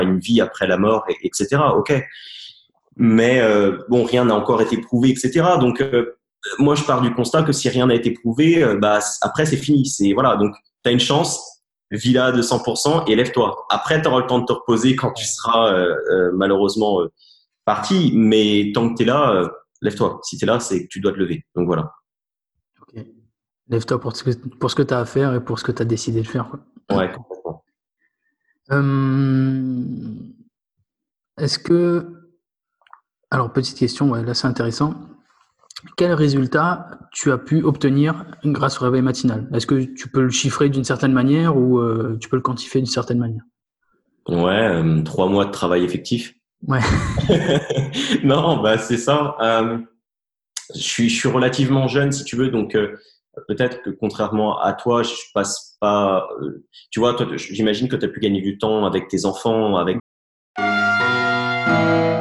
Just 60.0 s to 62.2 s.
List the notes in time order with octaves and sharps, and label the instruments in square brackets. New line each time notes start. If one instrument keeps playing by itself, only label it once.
[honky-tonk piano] G#2 [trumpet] F5
[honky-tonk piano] B2 B5 A#6
[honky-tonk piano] A2 D#5 [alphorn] E3